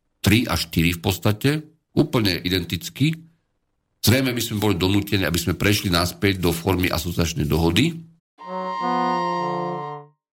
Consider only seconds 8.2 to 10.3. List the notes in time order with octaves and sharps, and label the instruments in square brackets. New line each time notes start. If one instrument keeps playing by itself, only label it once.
[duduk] F#3 [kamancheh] A#5 C6
[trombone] F3 [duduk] B3
[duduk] D3